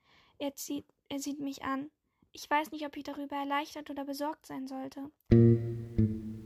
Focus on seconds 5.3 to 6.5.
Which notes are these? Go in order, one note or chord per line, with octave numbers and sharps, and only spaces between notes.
A#2
A2